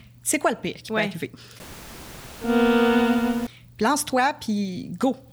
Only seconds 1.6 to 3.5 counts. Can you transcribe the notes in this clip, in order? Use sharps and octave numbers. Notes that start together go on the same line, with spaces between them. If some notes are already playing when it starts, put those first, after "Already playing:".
A#3 B3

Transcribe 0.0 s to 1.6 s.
c'est quoi le pire qui peut arriver?